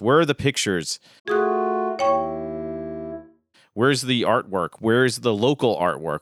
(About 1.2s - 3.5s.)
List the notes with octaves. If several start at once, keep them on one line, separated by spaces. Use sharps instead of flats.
A3 F4 F#4 G#4 D#6 F#6
D#2 E4 C#5 G5 C#6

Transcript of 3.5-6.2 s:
Where's the artwork? Where's the local artwork?